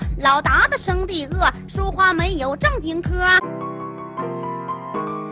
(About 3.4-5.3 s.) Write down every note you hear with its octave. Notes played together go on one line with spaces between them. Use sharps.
C3 E3 G3 C6
C#6
C#6
C#6
C3 F3 A#3 C6
B5
C6
D#3 G#3 C#6
D6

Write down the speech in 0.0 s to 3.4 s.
老达的生的恶，说话没有正经嗑，